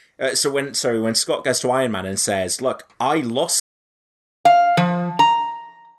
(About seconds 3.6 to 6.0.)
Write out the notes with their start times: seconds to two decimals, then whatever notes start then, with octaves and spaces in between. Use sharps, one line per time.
4.45 F5
4.77 F3
5.19 A#5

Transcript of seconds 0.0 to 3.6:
uh, so when sorry when scott goes to iron man and says look i lost